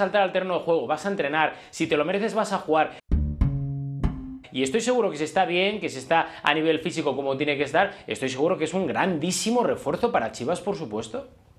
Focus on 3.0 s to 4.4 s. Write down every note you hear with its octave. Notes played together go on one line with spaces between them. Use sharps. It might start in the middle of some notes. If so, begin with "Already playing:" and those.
D2
C#3
C4